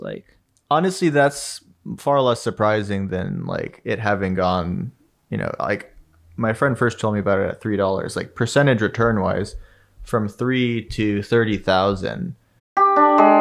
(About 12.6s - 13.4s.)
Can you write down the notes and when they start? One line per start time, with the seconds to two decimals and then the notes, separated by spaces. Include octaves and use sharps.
12.77 G4
12.96 D4
13.18 G#3